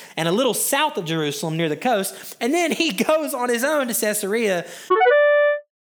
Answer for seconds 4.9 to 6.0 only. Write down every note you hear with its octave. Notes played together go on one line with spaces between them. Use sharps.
F#4
A4
F#5
B4
D5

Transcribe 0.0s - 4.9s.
and a little south of Jerusalem near the coast. And then he goes on his own to Caesarea